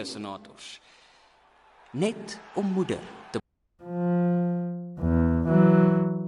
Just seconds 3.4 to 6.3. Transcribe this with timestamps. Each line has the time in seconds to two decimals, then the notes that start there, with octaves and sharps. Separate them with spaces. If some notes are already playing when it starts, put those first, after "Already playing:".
3.83 F3
4.99 E2
5.48 E3 F#3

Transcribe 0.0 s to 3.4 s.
senators. Net om moeder te